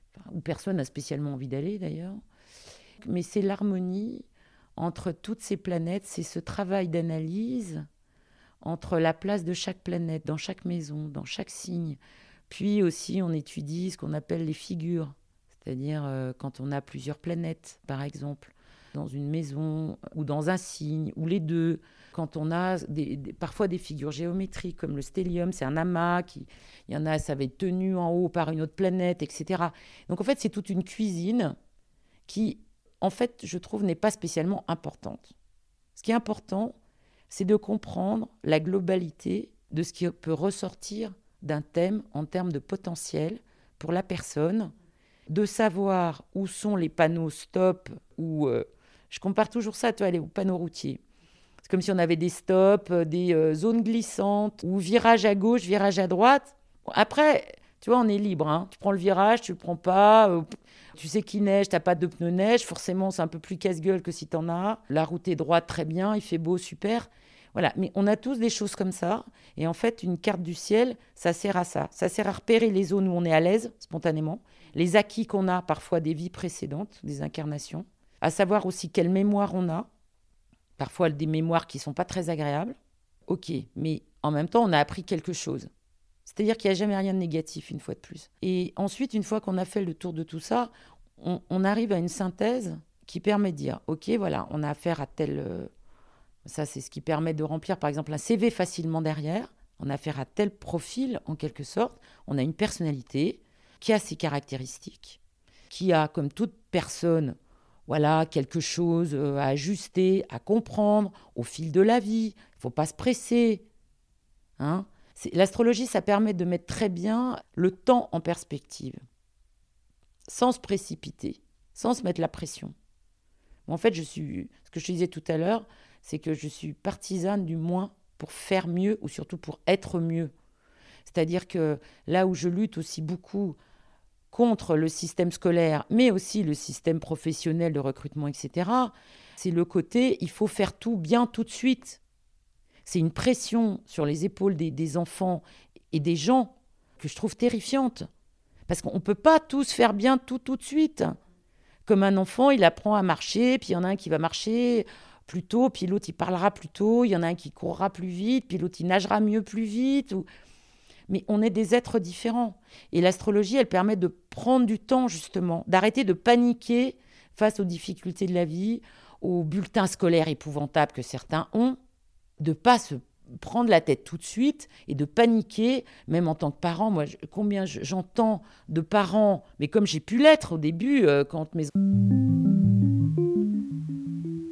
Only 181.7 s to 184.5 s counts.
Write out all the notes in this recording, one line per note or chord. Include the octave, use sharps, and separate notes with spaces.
G3
A2
C4
E3
G3
A2
C#4
D#3
F4
G#3
C#4
D#3
C#4
E3
E4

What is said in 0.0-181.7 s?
où personne n'a spécialement envie d'aller d'ailleurs. Mais c'est l'harmonie entre toutes ces planètes, c'est ce travail d'analyse entre la place de chaque planète, dans chaque maison, dans chaque signe. Puis aussi, on étudie ce qu'on appelle les figures, c'est-à-dire euh, quand on a plusieurs planètes, par exemple dans une maison ou dans un signe, ou les deux. Quand on a parfois des figures géométriques, comme le stellium, c'est un amas, qui, il y en a, ça va être tenu en haut par une autre planète, etc. Donc en fait, c'est toute une cuisine qui, en fait, je trouve, n'est pas spécialement importante. Ce qui est important, c'est de comprendre la globalité de ce qui peut ressortir d'un thème en termes de potentiel pour la personne, de savoir où sont les panneaux stop ou euh, je compare toujours ça, toi, aux panneaux routiers. C'est comme si on avait des stops, euh, des euh, zones glissantes, ou virage à gauche, virage à droite. Après, tu vois, on est libre. Hein. Tu prends le virage, tu le prends pas. Euh, tu sais qu'il neige, tu n'as pas de pneus neige. Forcément, c'est un peu plus casse-gueule que si tu en as. La route est droite, très bien. Il fait beau, super. Voilà. Mais on a tous des choses comme ça. Et en fait, une carte du ciel, ça sert à ça. Ça sert à repérer les zones où on est à l'aise, spontanément. Les acquis qu'on a parfois des vies précédentes, des incarnations à savoir aussi quelle mémoire on a, parfois des mémoires qui sont pas très agréables. Ok, mais en même temps, on a appris quelque chose. C'est-à-dire qu'il n'y a jamais rien de négatif, une fois de plus. Et ensuite, une fois qu'on a fait le tour de tout ça, on, arrive à une synthèse qui permet de dire, ok, voilà, on a affaire à tel... Euh, ça, c'est ce qui permet de remplir, par exemple, un CV facilement derrière. On a affaire à tel profil, en quelque sorte. On a une personnalité qui a ses caractéristiques, qui a, comme toute personne, voilà, quelque chose euh, à ajuster, à comprendre au fil de la vie. Il ne faut pas se presser. Hein L'astrologie, ça permet de mettre très bien le temps en perspective, sans se précipiter, sans se mettre la pression. en fait, je suis, ce que je disais tout à l'heure, c'est que je suis partisane du moins pour faire mieux ou surtout pour être mieux. C'est-à-dire que là où je lutte aussi beaucoup contre le système scolaire, mais aussi le système professionnel de recrutement, etc., c'est le côté il faut faire tout bien tout de suite. C'est une pression sur les épaules des, enfants et des gens que je trouve terrifiante. Parce qu'on ne peut pas tous faire bien tout tout de suite. Comme un enfant, il apprend à marcher, puis il y en a un qui va marcher plus tôt, puis l'autre il parlera plus tôt, il y en a un qui courra plus vite, puis l'autre il nagera mieux plus vite. Mais on est des êtres différents. Et l'astrologie, elle permet de prendre du temps, justement, d'arrêter de paniquer face aux difficultés de la vie, aux bulletins scolaires épouvantables que certains ont, de pas se prendre la tête tout de suite et de paniquer, même en tant que parent. Moi, combien j'entends de parents, mais comme j'ai pu l'être au début, euh, quand mes